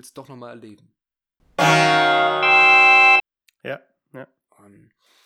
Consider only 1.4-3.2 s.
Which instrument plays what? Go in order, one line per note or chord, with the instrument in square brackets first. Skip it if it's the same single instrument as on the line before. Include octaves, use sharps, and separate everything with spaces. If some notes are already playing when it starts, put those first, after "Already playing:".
[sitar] D#3 F#3 C#4 [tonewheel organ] F5
[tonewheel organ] G5 C6 E6